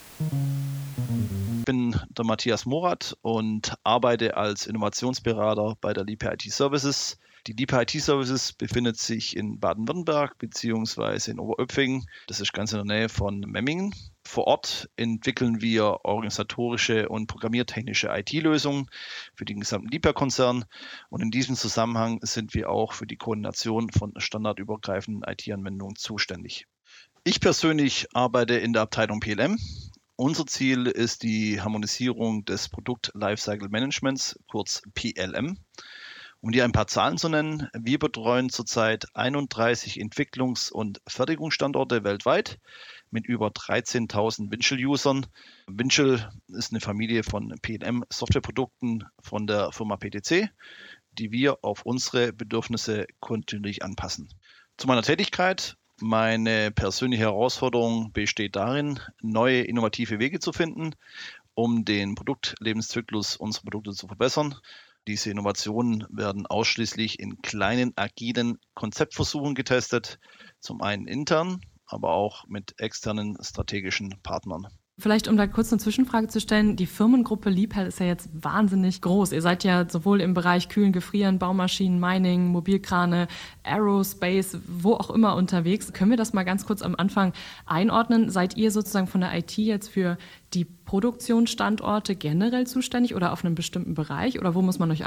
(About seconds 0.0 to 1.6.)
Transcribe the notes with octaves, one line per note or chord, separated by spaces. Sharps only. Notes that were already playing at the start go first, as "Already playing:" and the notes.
D#3
C#3
B2
A#2
G#2
G2
A#2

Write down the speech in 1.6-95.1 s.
bin der Matthias Morath und arbeite als Innovationsberater bei der Liebherr IT Services. Die Liebherr IT Services befindet sich in Baden-Württemberg bzw. in Oberöpfing. Das ist ganz in der Nähe von Memmingen. Vor Ort entwickeln wir organisatorische und programmiertechnische IT-Lösungen für den gesamten Liebherr-Konzern. Und in diesem Zusammenhang sind wir auch für die Koordination von standardübergreifenden IT-Anwendungen zuständig. Ich persönlich arbeite in der Abteilung PLM. Unser Ziel ist die Harmonisierung des Produkt Lifecycle Managements, kurz PLM. Um dir ein paar Zahlen zu nennen, wir betreuen zurzeit 31 Entwicklungs- und Fertigungsstandorte weltweit mit über 13.000 Winchell-Usern. Winchell ist eine Familie von PLM-Softwareprodukten von der Firma PTC, die wir auf unsere Bedürfnisse kontinuierlich anpassen. Zu meiner Tätigkeit. Meine persönliche Herausforderung besteht darin, neue innovative Wege zu finden, um den Produktlebenszyklus unserer Produkte zu verbessern. Diese Innovationen werden ausschließlich in kleinen, agilen Konzeptversuchen getestet, zum einen intern, aber auch mit externen strategischen Partnern. Vielleicht, um da kurz eine Zwischenfrage zu stellen, die Firmengruppe Liebherr ist ja jetzt wahnsinnig groß. Ihr seid ja sowohl im Bereich Kühlen, Gefrieren, Baumaschinen, Mining, Mobilkrane, Aerospace, wo auch immer unterwegs. Können wir das mal ganz kurz am Anfang einordnen? Seid ihr sozusagen von der IT jetzt für die Produktionsstandorte generell zuständig oder auf einem bestimmten Bereich oder wo muss man euch